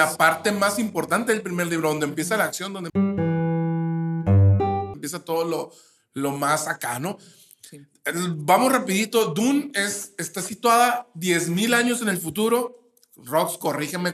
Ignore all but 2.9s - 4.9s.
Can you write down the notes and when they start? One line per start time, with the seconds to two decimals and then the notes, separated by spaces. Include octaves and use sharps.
2.95 G3
3.18 E3
4.26 G2
4.60 G4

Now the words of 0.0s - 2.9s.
la parte más importante del primer libro, donde empieza la acción, donde